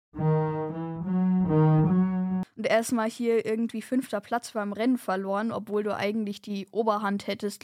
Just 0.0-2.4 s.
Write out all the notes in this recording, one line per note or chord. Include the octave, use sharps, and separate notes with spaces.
D#3
E3
F#3
D#3
F#3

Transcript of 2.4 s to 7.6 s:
Und erstmal hier irgendwie fünfter Platz beim Rennen verloren, obwohl du eigentlich die Oberhand hättest,